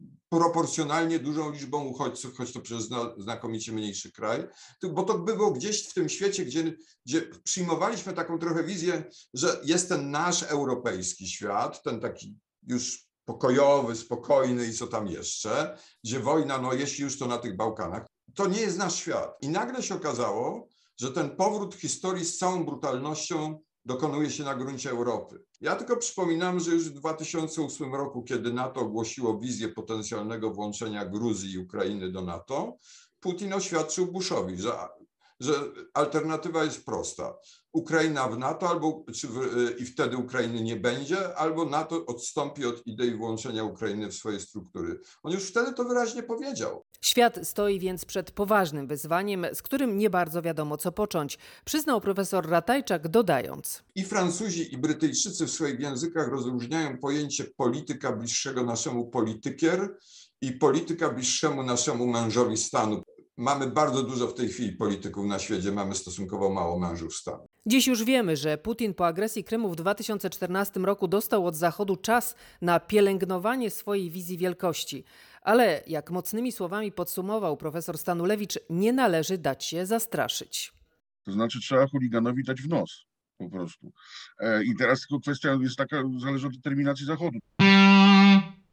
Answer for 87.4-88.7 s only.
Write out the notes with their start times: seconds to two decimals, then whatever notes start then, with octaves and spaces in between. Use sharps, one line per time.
87.61 G3